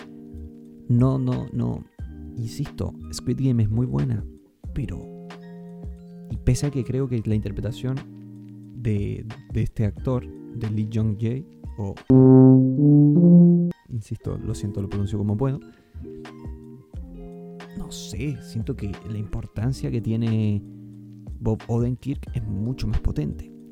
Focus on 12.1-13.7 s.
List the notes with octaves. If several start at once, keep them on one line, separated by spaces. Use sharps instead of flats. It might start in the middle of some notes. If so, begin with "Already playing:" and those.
Already playing: C3
D3
F3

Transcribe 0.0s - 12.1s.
No, no, no. Insisto, Squid Game es muy buena, pero. Y pese a que creo que la interpretación de, de este actor, de Lee Jong Jae, o